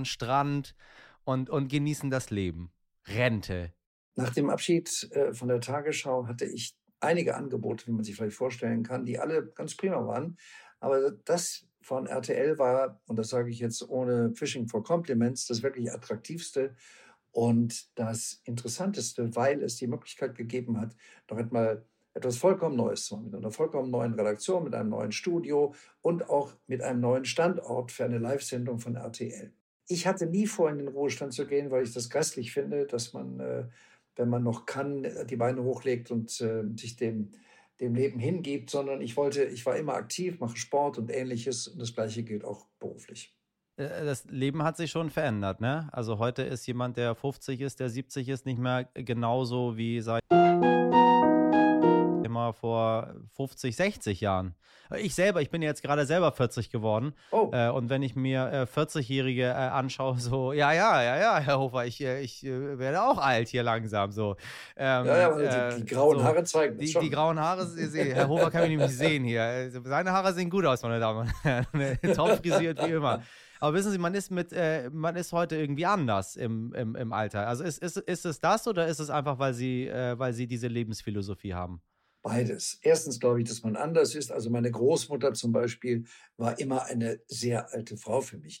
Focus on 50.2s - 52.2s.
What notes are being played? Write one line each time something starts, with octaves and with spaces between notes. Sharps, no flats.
F3 F5
B3 G#5
B3 A#5
D#4
D#4 G#5
F3 A#4